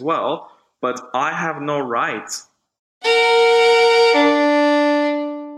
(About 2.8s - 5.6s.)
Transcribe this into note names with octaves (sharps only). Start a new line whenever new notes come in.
A#4 F#5
D4